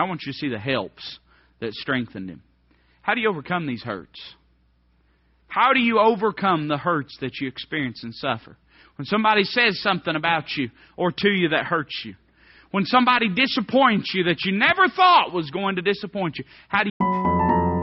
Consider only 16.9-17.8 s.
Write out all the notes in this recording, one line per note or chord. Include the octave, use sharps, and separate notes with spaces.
F#3 B5
F2 B5
A5
F2 A#5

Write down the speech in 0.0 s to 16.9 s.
I want you to see the helps that strengthened him. How do you overcome these hurts? How do you overcome the hurts that you experience and suffer? When somebody says something about you or to you that hurts you, when somebody disappoints you that you never thought was going to disappoint you, how do